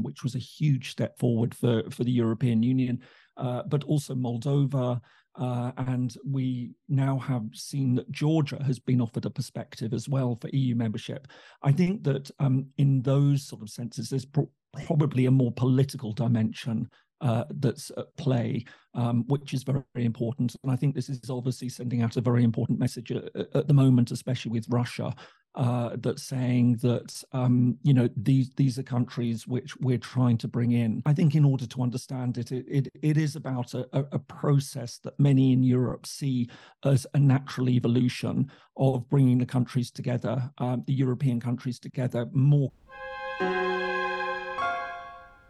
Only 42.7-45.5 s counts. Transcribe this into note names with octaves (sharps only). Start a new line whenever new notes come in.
C5 G#5
F#3
F5 C#6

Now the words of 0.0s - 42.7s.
which was a huge step forward for, for the European Union, uh, but also Moldova, uh, and we now have seen that Georgia has been offered a perspective as well for EU membership. I think that um, in those sort of senses, there's pro- probably a more political dimension uh, that's at play, um, which is very, very important. And I think this is obviously sending out a very important message at, at the moment, especially with Russia, uh, that's saying that um, you know these these are countries which we're trying to bring in. I think in order to understand it, it it, it is about a, a, process that many in Europe see as a natural evolution of bringing the countries together, um, the European countries together more